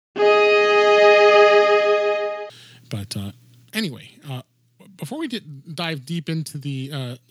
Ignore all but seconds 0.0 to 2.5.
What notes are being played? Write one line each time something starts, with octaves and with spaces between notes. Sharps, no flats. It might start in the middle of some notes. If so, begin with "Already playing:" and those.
G#4 D#5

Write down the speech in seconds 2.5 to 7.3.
but uh, anyway, uh, before we dive deep into the uh,